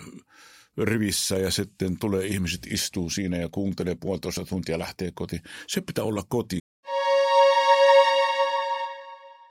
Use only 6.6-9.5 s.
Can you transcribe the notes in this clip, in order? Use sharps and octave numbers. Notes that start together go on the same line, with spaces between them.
C#5 A#5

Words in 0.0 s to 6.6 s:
rivissä ja sitten tulee ihmiset istuu siinä ja kuuntelee puolitoista tuntia ja lähtee kotiin. Se pitää olla koti.